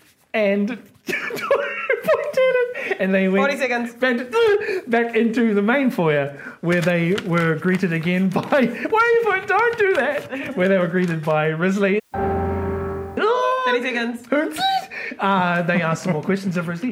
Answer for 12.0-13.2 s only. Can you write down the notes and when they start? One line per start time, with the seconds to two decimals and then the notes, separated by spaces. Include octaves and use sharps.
12.14 F1 B1 F2 C#3 G3 G4 G5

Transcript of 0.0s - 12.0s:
and and they went 40 seconds. back, back into the main foyer where they were greeted again by wait, don't do that. Where they were greeted by Risley.